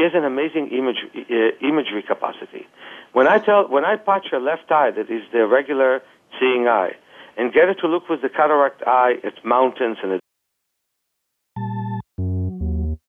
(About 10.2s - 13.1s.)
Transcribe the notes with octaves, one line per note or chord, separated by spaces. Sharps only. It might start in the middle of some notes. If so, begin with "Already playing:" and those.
A#2 G3 A5
F#2 F#3
D#2